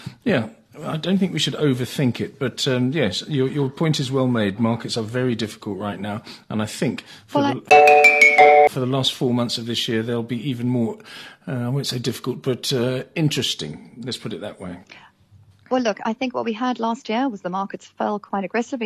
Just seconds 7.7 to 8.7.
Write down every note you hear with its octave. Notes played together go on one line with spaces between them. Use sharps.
A4 D5 F#5 E7
D#7
D7
C#7
A4 D5 F#5 C7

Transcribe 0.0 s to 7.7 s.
yeah I don't think we should overthink it, but um, yes, your, your point is well made. Markets are very difficult right now, and I think for, well, the, I...